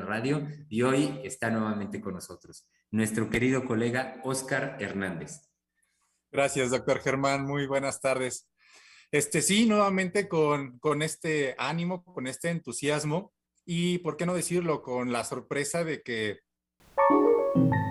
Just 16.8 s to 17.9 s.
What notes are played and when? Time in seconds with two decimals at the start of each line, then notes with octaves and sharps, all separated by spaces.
16.98 C#5 A5 A#5 C#6 D6
17.10 D4 E4 F#4 G#4
17.25 A#4 C#6
17.39 C#5
17.55 B2 D#3 E3 C4
17.71 G#2 A5 A#6